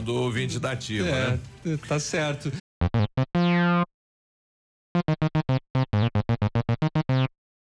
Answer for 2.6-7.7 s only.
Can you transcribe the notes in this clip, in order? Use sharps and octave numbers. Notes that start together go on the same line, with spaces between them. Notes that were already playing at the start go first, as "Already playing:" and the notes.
F2
A#2
G#2
C3
F3
F3
D#3
D#3
D#3
C3
C3
G#2
A#2
G#2
A#2
G#2
A#2
A#2
D#3
D#3
C3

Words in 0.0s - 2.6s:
do ouvinte da ativa, É, né? tá certo.